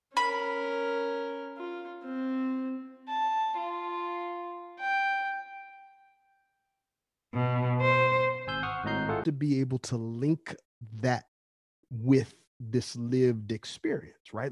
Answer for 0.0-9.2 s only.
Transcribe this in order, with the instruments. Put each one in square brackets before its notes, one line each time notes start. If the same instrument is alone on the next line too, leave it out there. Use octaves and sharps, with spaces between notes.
[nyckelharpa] C#4 A#4 [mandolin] B5
[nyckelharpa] F4
C4
[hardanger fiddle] A5
F4
G5
[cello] B2
C5
[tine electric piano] G#1 G#5 E6 G6
F#5 C#6 D#6 F6
G#1 A2 D#5 A#5 G6 C7
A3 F4 G#4 A4 F#5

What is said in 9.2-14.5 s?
to be able to link that with this lived experience, right?